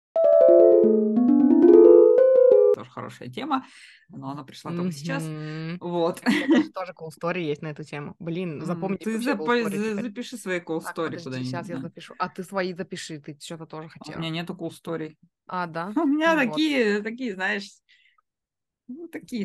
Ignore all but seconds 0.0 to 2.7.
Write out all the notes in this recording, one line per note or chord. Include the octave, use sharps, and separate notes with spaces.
E5
D5
E5
C5
F4
A4
G#4
A3
B3
D4
C4
E4
F4
G#4
A4
B4
C5
B4
G#4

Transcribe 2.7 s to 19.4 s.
тоже хорошая тема, но она пришла только сейчас. Вот. У тоже- cool story есть на эту тему. Блин, М, запомните Ты cool запиши свои cool Так, story куда-нибудь. сейчас я запишу. А ты свои запиши, ты что-то тоже У хотела. меня нету cool story. А, да? У меня Ну вот. такие, такие, знаешь, ну, такие